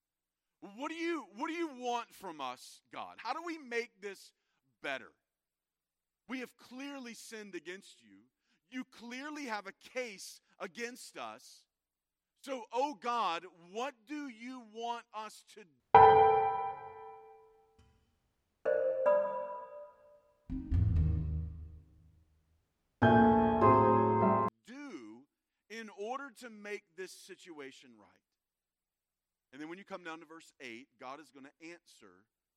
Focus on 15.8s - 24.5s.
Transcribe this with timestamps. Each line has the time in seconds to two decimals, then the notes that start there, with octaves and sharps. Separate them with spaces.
15.94 A4 G5 B5
18.65 A#4 C5 D5 D#5
19.06 D5 B5 D#6
20.50 C4 D#4
20.72 G#1 E2
20.96 D#2 D#3
23.02 A#1 D#2 A3 G#5 G6
23.61 A2 F#3 C4 G#4 C5
24.21 G3 E5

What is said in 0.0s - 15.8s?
What do you, what do you want from us, God? How do we make this better. We have clearly sinned against you. You clearly have a case against us. So, oh God, what do you want us to